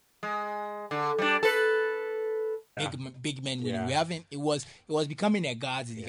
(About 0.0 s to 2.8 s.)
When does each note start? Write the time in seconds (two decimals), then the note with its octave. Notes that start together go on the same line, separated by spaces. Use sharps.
0.23 G#3
0.91 D3
1.18 G3 D4
1.43 A4 B4